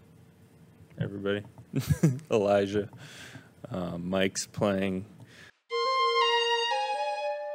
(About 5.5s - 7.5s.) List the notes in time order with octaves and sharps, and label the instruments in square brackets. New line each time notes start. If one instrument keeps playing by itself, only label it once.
[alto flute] A#4 [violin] C6
[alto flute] C5
A#4
[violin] A#5
[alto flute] C5 [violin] G#5
[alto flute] D5
D5